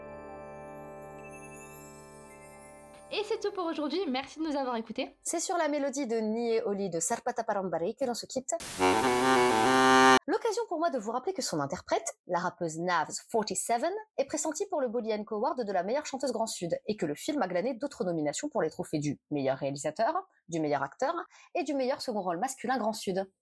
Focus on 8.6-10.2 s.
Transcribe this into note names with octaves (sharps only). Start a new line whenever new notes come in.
F#2
A2
C3
B2
C3
B2
A2
C3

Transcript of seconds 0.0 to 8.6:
Et c'est tout pour aujourd'hui, merci de nous avoir écoutés. C'est sur la mélodie de Nie Oli de Sarpata Parambari que l'on se quitte.